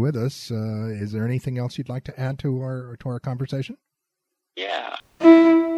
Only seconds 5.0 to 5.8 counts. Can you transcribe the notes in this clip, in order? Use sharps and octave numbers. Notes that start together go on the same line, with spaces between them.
E4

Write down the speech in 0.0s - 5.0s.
with us. Uh, is there anything else you'd like to add to our to our conversation? Yeah,